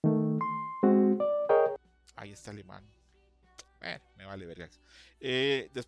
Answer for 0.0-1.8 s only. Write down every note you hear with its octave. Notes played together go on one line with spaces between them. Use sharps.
D#3 A3
C6
G#3 C4 F#4
D5
G#4 A#4 C#5 D#5 G5